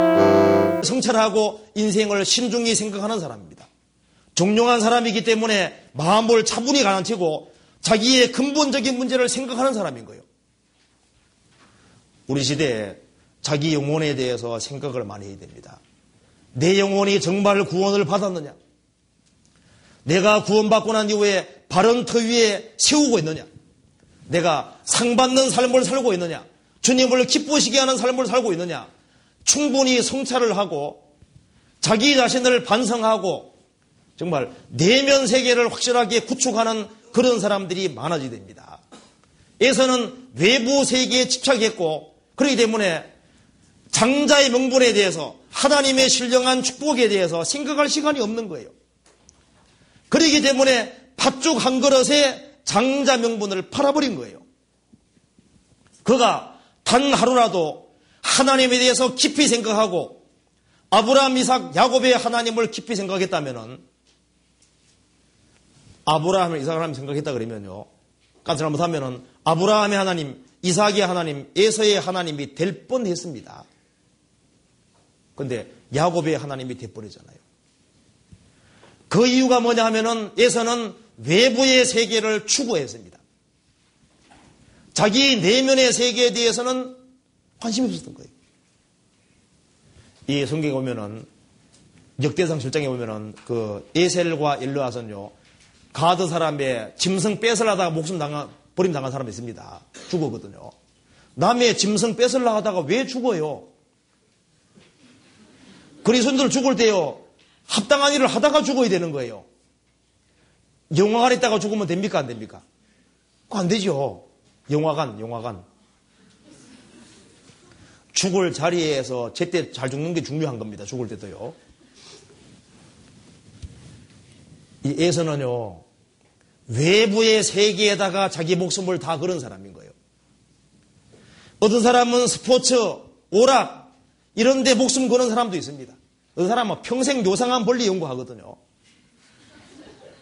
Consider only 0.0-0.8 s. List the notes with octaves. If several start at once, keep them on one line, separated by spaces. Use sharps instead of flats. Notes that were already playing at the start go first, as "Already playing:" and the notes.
Already playing: F3 E4
G2
F3